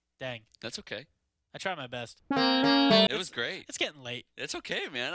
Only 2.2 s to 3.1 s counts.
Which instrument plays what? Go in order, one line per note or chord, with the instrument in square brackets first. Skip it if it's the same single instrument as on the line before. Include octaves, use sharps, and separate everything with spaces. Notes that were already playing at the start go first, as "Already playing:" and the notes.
[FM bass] C#4
[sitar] A#3 [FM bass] C4
[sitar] A#3 [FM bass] C#4
[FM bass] G3 [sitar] A3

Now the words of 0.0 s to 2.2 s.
Dang. That's okay. I tried my best.